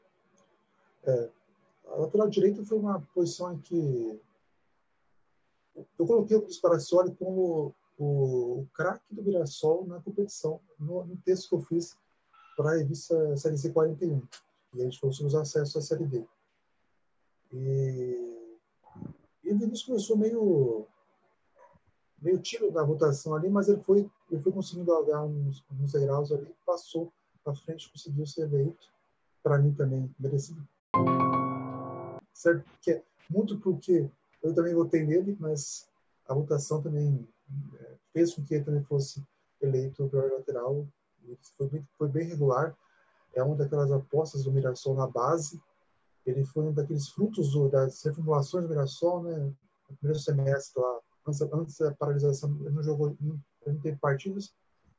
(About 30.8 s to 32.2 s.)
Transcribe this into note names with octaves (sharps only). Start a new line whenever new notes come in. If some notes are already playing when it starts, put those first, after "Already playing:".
C3 F3 C4 C6
C#6
C#6
C#6